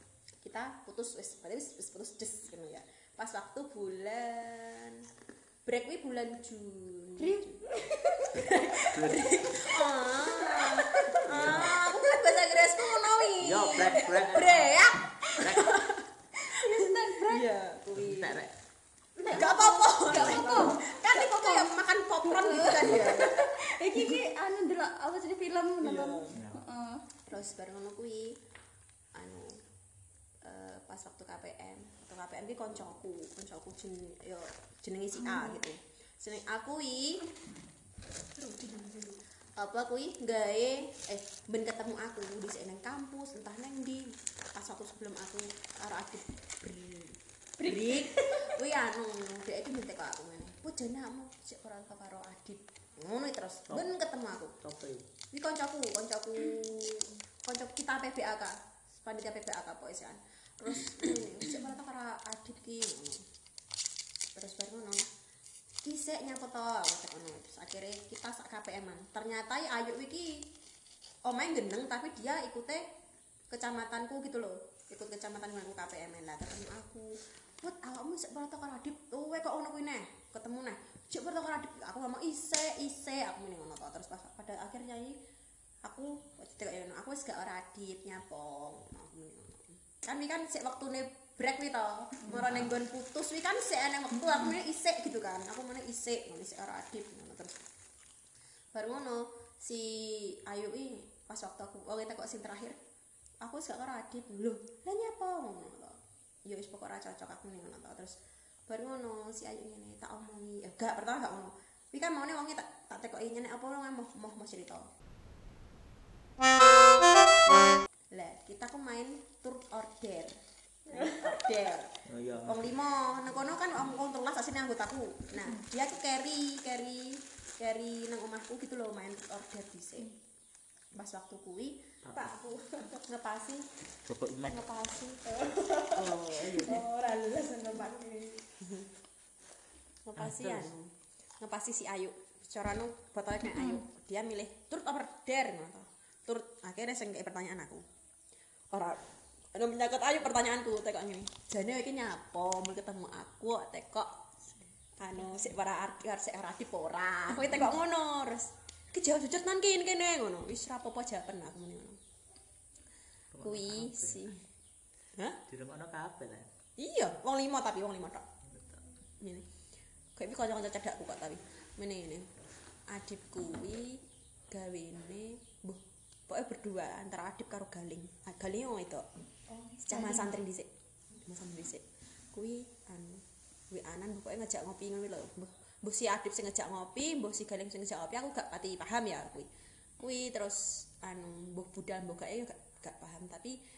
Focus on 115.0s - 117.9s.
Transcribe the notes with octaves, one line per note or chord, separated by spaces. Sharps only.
C4
B3 C5 E6
F4
F4 G4 E5
E5
G3 C#4 C#6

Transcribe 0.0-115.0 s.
Kita putus wis berarti wis, wis putus des gitu ya. Pas waktu bulan break wi bulan Juni. Ah ah aku bilang bahasa Inggrisku ngono wi. Yo, break, break. break iya kui Entek rek. Gak apa-apa, gak apa-apa. Kan itu kayak makan popcorn gitu kan ya. iki iki anu ndelok apa jadi film nonton Iya. Heeh. Terus bareng ngono kuwi anu eh, pas waktu KPM, waktu KPM ki koncoku, koncoku jeneng yo jenenge si A gitu. Jeneng aku kuwi apa kuwi gawe eh ben ketemu aku di nang kampus entah neng di pas waktu sebelum aku karo adik break break kuwi anu dia itu minta kok aku ngene bu jenakmu sik ora tau karo adit ngono terus ben ketemu aku Sopo iki? Ini koncoku, koncoku, koncoku kita PBAK, panitia PBAK pokoknya kan. Terus cek malah tak karo adit ki. Terus baru ngono. Kisek nyapa to, kata ngono. Terus akhirnya kita sak KPM-an. Ternyata ya Ayu iki omae gendeng tapi dia ikutnya kecamatanku gitu loh. Ikut kecamatan aku KPM lah ketemu aku. Buat awakmu sik tak karo adit. Oh, kok ono kuwi. Ketemu neh. Malah tak karo adit. Aku ngomong ise, ise aku mending ngono. Terus pada akhirnya ini aku waktu itu aku wis gak ora adit nyapong aku mending ngono kan kan break wi to. Moro ning nggon putus wi kan sik eneng wektu aku mending isik gitu kan. Aku mending isik ngono sik ora adit ngono terus. Baru ngono si Ayu ini pas waktu aku oh kita kok sing terakhir aku gak karo adit. Lho lah nyapa ngono to? Ya wis pokok ora cocok aku ning ngono to. Terus baru ngono si Ayu ngene tak omongi. Ya gak pertama gak ngono. Wi kan maune wonge tak tak tekoki nyene apa ora mau mau cerita.